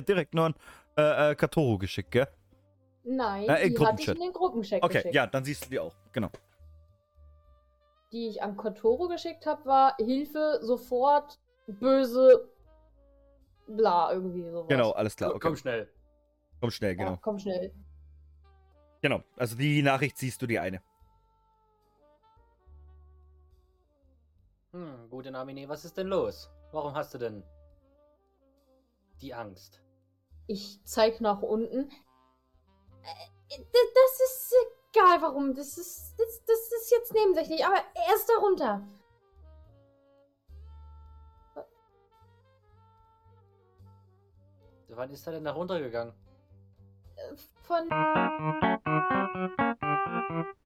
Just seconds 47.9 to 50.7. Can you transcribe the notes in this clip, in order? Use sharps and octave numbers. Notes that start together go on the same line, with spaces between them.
D#3 D#4
F#3 A#3 C#4
D#3
F#3 A3 C#4
D#3 F#4
G3 C4
F#3
A#3 C#4
D3 G4
F3 A#3
E3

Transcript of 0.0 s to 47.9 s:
ja direkt nur an äh, äh, Katoru geschickt, gell? Nein, Äh, die hatte ich in den Gruppenchat Okay, geschickt. ja, dann siehst du die auch. Genau. Die ich an Kotoro geschickt habe, war Hilfe, sofort, böse, bla, irgendwie sowas. Genau, alles klar. Komm Okay. schnell. Komm schnell, Ja, genau. komm schnell. Genau. Also die Nachricht siehst du die eine. Hm, gute Namine, was ist denn los? Warum hast du denn die Angst? Ich zeig nach unten. Äh, Das ist egal, warum. Das ist, das, das ist jetzt nebensächlich, aber erst darunter. Wann ist er denn da runtergegangen? Von